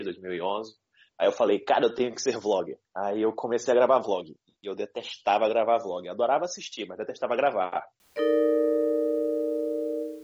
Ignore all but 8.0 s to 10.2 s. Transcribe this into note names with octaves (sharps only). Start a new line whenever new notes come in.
D#4 A4 A#4 D5